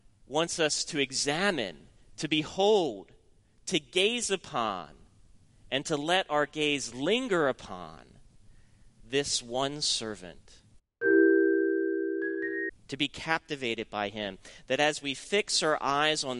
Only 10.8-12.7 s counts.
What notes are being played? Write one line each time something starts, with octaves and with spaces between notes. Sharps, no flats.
E4 G4 A#4 G6
G#6
A#6